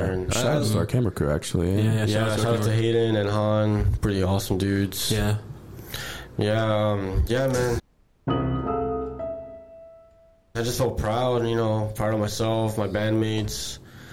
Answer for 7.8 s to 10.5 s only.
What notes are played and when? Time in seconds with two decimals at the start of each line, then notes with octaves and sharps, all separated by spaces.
8.27 E1 C2 F4 D#6 F#7
8.63 C2 G#3 A4 F5 D#6 E6
9.19 E5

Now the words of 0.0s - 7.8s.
And Shout out to our camera crew, actually. Yeah, yeah, shout out to Hayden and Han, pretty awesome dudes. Yeah. Yeah, um, yeah, man.